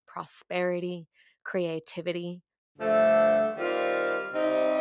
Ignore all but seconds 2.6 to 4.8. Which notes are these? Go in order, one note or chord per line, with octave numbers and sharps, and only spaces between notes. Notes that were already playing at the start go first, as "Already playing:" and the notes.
G2 D3 F3 A3
D#3 G3 C4 F4
C3 G3 C4 D#4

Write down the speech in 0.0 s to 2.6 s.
prosperity, creativity,